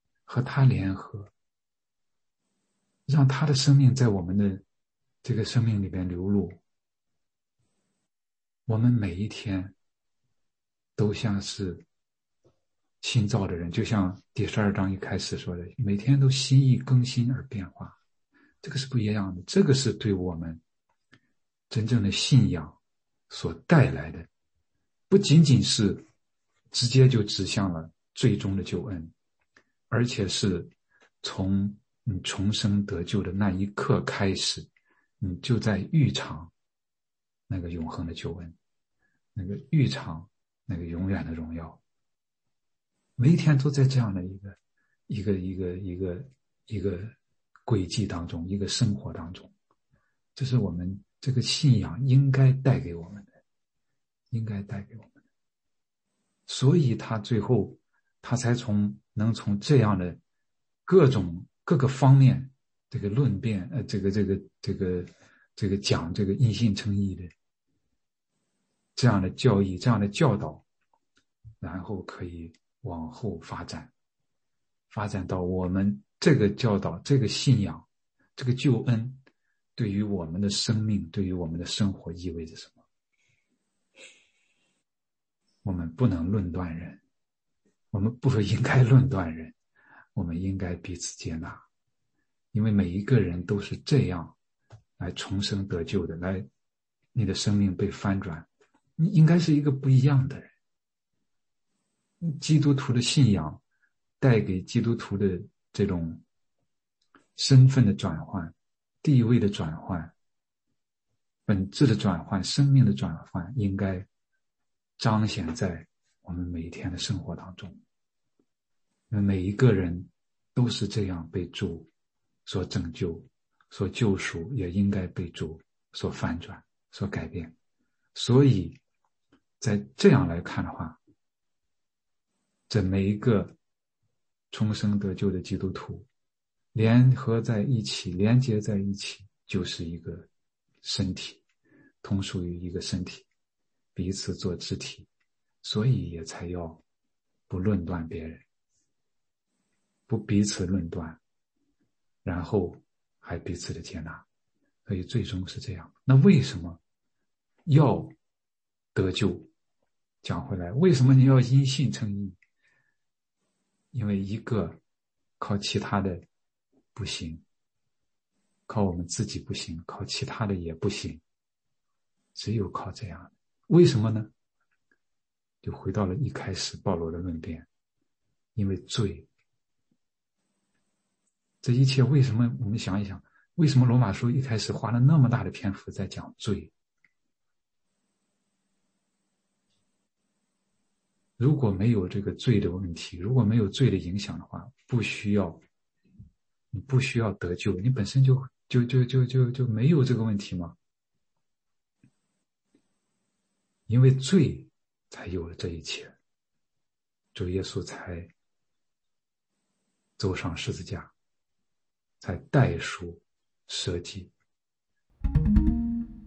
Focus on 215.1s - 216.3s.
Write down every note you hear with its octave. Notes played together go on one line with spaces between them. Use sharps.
C#4
D#3
G#3
D#4
A#3